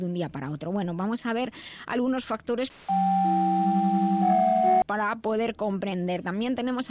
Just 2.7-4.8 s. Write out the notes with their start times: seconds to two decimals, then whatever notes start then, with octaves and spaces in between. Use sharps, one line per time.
2.89 F#3 G5
3.24 E4
3.59 G3
3.93 E4
4.21 F#5
4.29 A3 E5
4.63 F#4 F#5